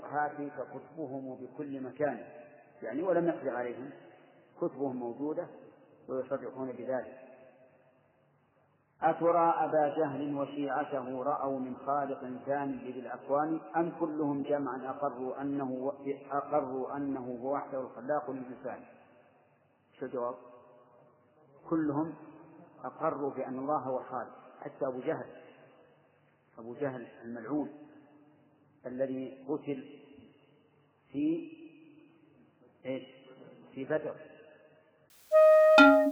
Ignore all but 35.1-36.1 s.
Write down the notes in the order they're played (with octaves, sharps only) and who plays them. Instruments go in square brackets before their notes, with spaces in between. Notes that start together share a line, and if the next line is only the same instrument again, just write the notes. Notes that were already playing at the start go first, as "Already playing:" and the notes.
[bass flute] D#5
[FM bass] C#4